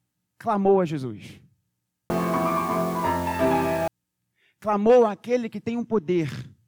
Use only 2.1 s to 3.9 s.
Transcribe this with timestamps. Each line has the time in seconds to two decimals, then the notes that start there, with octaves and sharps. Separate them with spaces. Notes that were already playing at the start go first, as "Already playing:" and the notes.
Already playing: E2 C3 F3 A3 C6 C#6
2.34 E2 C#6
2.45 D6
2.57 C#6
2.68 C3 F3 A3 C6
2.95 B5
3.04 F2 A#5
3.27 A5
3.39 C3 E3 G3
3.51 G#5